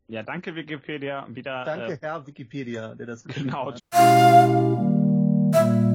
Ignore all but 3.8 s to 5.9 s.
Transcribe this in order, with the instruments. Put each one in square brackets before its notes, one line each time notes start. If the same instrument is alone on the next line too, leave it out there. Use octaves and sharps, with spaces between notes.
[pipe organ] B2 G#3 C#4 E4 G4 [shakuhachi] F5
[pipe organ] D#3 G3 A#3
[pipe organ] A#2 G3 A#3 [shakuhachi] E5